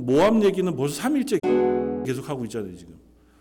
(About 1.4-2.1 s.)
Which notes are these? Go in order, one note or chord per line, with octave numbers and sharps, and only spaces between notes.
E2 D3 G#3 B3 D4 F#4